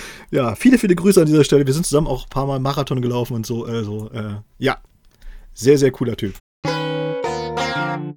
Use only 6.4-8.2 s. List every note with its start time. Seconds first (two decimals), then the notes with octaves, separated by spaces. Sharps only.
6.65 D#3 C#4 B4
7.24 D#2 B3 F4 A#4
7.57 A#3 C4
7.76 D3 F3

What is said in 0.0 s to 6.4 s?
Ja, viele, viele Grüße an dieser Stelle. Wir sind zusammen auch ein paar Mal Marathon gelaufen und so. Also, äh, ja, sehr, sehr cooler Typ.